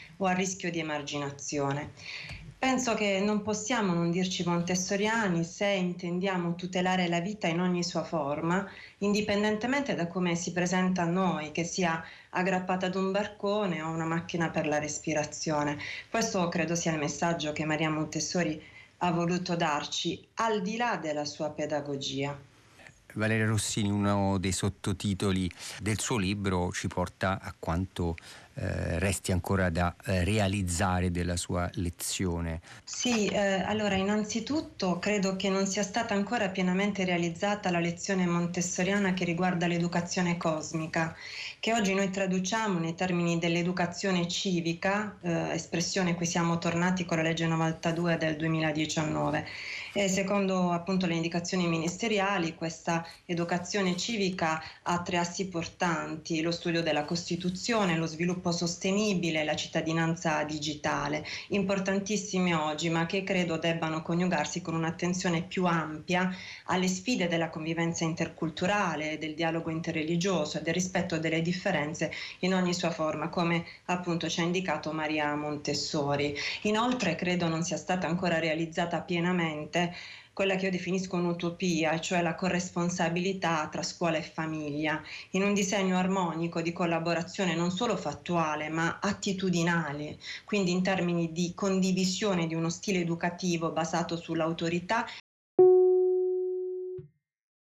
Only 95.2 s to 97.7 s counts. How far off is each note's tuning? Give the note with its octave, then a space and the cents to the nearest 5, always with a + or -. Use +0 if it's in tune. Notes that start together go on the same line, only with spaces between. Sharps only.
F#4 -10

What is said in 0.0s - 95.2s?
o a rischio di emarginazione. Penso che non possiamo non dirci montessoriani se intendiamo tutelare la vita in ogni sua forma, indipendentemente da come si presenta a noi, che sia aggrappata ad un barcone o una macchina per la respirazione. Questo credo sia il messaggio che Maria Montessori ha voluto darci, al di là della sua pedagogia. Valeria Rossini, uno dei sottotitoli del suo libro, ci porta a quanto eh, resti ancora da eh, realizzare della sua lezione? Sì, eh, allora innanzitutto credo che non sia stata ancora pienamente realizzata la lezione montessoriana che riguarda l'educazione cosmica, che oggi noi traduciamo nei termini dell'educazione civica, eh, espressione cui siamo tornati con la legge 92 del 2019. E secondo appunto le indicazioni ministeriali questa educazione civica ha tre assi portanti, lo studio della Costituzione, lo sviluppo sostenibile, la cittadinanza digitale, importantissime oggi, ma che credo debbano coniugarsi con un'attenzione più ampia alle sfide della convivenza interculturale, del dialogo interreligioso e del rispetto delle differenze in ogni sua forma, come appunto ci ha indicato Maria Montessori. Inoltre credo non sia stata ancora realizzata pienamente quella che io definisco un'utopia, cioè la corresponsabilità tra scuola e famiglia, in un disegno armonico di collaborazione non solo fattuale ma attitudinale, quindi in termini di condivisione di uno stile educativo basato sull'autorità